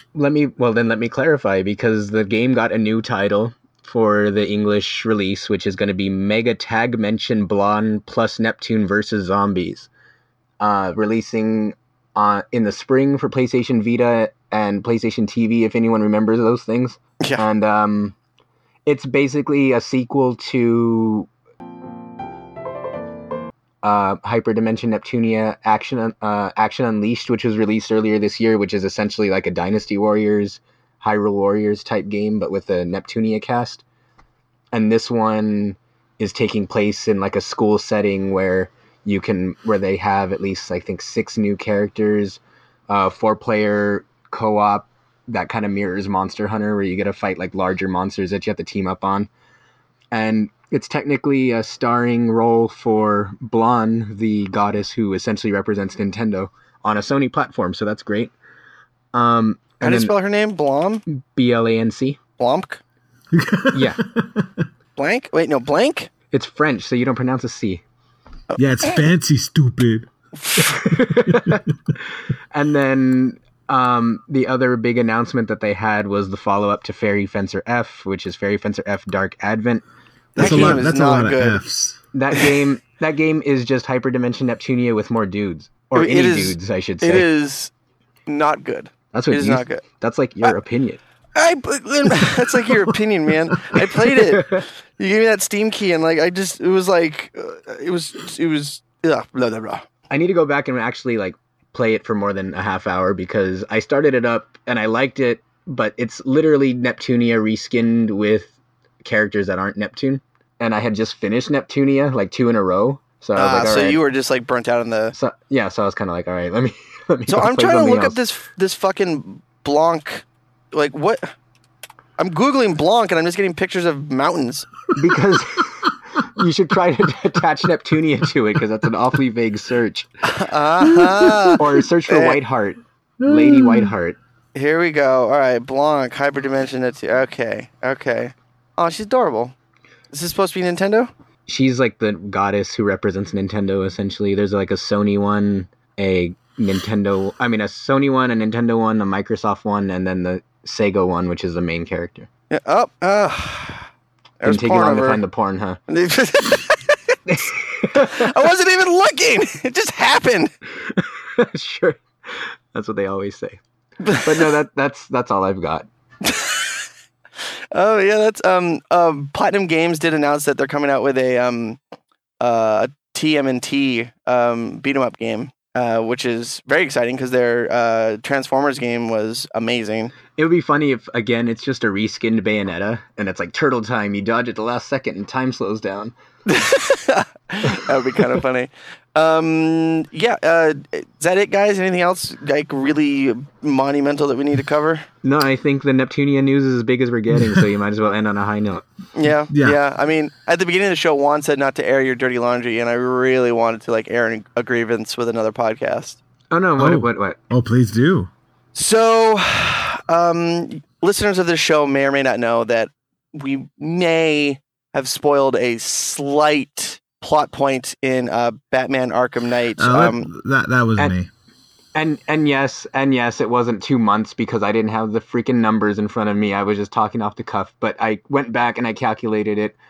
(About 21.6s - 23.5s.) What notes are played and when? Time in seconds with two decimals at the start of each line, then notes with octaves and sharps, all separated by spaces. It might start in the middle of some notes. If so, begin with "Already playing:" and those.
Already playing: A#2 F3 C4 G5
21.82 A#2 F3 C4
22.19 C2 C3 F3 G5
22.56 C2 C3 F3 E5
22.65 C5
22.75 D5
22.84 C5
22.93 F2 E3 A#3 D5
23.31 E3 A#3 C5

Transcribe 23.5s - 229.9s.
uh, Hyperdimension Neptunia Action uh, Action Unleashed, which was released earlier this year, which is essentially like a Dynasty Warriors, Hyrule Warriors type game, but with a Neptunia cast. And this one is taking place in like a school setting where you can where they have at least I think six new characters, uh, four player co op that kind of mirrors Monster Hunter, where you get to fight like larger monsters that you have to team up on. And it's technically a starring role for Blanc, the goddess who essentially represents Nintendo on a Sony platform, so that's great. Um, How and do you spell her name? Blom? B L A N C. Blomk? Yeah, Blank? Wait, no, blank? it's French, so you don't pronounce a C. Yeah, it's fancy, stupid. and then um, the other big announcement that they had was the follow up to Fairy Fencer F, which is Fairy Fencer F Dark Advent. That's That a lot. game is That's a not lot good. of Fs. That game, that game is just Hyperdimension Neptunia with more dudes, or It any is- dudes, I should say. It is not good. That's what It is you, not good. That's like your opinion. I that's like your opinion, man. I played it. You gave me that Steam key, and like I just it was like uh, it was it was ugh, blah blah blah. I need to go back and actually like play it for more than a half hour because I started it up and I liked it, but it's literally Neptunia reskinned with characters that aren't Neptune, and I had just finished Neptunia like two in a row. So I was Ah, like, all so right. you were just like burnt out on the. So yeah, so I was kind of like, all right, let me. Let me So I'm trying to look else. up this this fucking Blanc. Like what? I'm googling Blanc and I'm just getting pictures of mountains. because you should try to attach Neptunia to it because that's an awfully vague search. Uh-huh. Or search for Eh. Whiteheart, Lady Whiteheart. Here we go. All right, Blanc, hyperdimension. That's okay. Okay. Oh, she's adorable. Is this supposed to be Nintendo? She's like the goddess who represents Nintendo. Essentially, there's like a Sony one, a Nintendo. I mean, a Sony one, a Nintendo one, a Microsoft one, and then the Sega one, which is the main character. Yeah. Oh. Uh, there's Didn't take you porn long to find the porn, huh? I wasn't even looking. It just happened. sure, that's what they always say. But no, that that's that's all I've got. Oh yeah, that's um um Platinum Games did announce that they're coming out with a um uh TMNT um beat 'em up game, uh, which is very exciting because their uh Transformers game was amazing. It would be funny if again it's just a reskinned Bayonetta and it's like turtle time. You dodge at the last second and time slows down. that would be kind of funny. Um, yeah, uh, is that it, guys? Anything else like really monumental that we need to cover? No, I think the Neptunia news is as big as we're getting, so you might as well end on a high note. Yeah, Yeah. yeah. I mean, at the beginning of the show, Juan said not to air your dirty laundry, and I really wanted to like air an- a grievance with another podcast. Oh no, what Oh. what what? Oh, please do. So, um, listeners of this show may or may not know that we may have spoiled a slight plot point in uh, Batman Arkham Knight. Uh, that- um, that that was and- me. And and yes, and yes, it wasn't two months because I didn't have the freaking numbers in front of me. I was just talking off the cuff. But I went back and I calculated it.